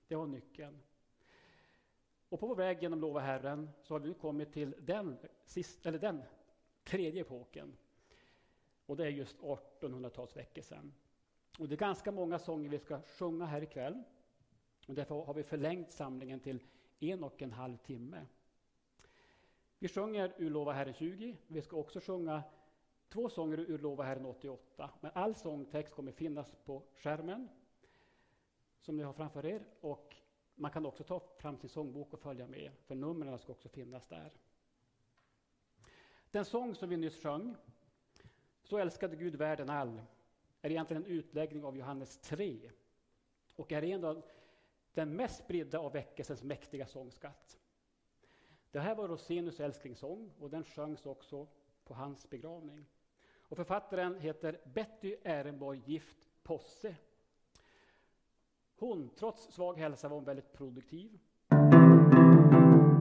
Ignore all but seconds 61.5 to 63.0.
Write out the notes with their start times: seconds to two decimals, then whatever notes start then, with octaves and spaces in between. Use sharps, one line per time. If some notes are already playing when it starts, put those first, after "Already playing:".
61.52 D2
61.72 C3 E3
61.92 D2
62.12 C3 E3
62.32 D2
62.52 C3 E3
62.72 D2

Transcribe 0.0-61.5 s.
Det var nyckeln. Och på vår väg genom Lova Herren så har vi nu kommit till den, sist, eller den tredje epoken. Och det är just 1800-talsväckelsen. Och det är ganska många sånger vi ska sjunga här ikväll. Och därför har vi förlängt samlingen till en och en halv timme. Vi sjunger ur Lova Herren 20. Vi ska också sjunga två sånger ur Lova Herren 88. Men all sångtext kommer finnas på skärmen som ni har framför er. Och man kan också ta fram sin sångbok och följa med, för numren ska också finnas där. Den sång som vi nyss sjöng, Så älskade Gud världen all, är egentligen en utläggning av Johannes 3 och är en av den mest spridda av väckelsens mäktiga sångskatt. Det här var Rosenius älsklingssång och den sjöngs också på hans begravning. Och författaren heter Betty Ehrenborg Gift Posse. Hon, trots svag hälsa, var hon väldigt produktiv.